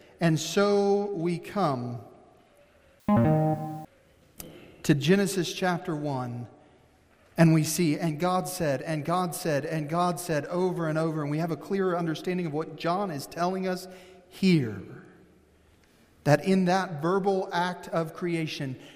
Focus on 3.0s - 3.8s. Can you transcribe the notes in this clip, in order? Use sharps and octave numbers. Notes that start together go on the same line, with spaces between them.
G#3
A#2
D#3